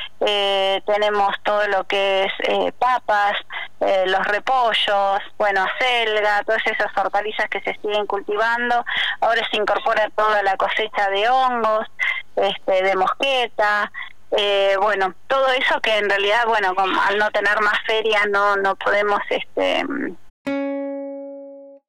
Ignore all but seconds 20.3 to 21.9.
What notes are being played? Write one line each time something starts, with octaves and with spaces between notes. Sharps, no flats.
C#4